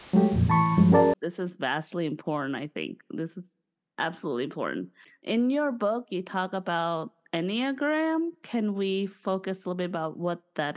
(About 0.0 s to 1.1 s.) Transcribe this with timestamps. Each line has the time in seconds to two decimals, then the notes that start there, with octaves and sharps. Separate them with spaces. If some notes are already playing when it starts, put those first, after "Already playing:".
0.13 F#3 G#3 A3 G4
0.33 C2 F2 A#2
0.48 A2 E3 A5 B5 C#6
0.77 G2 F3 F#3 G#3
0.91 C#4 F#4 G#4 A#4 D5 A5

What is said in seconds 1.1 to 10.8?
This is vastly important, I think. This is absolutely important. In your book, you talk about Enneagram. Can we focus a little bit about what that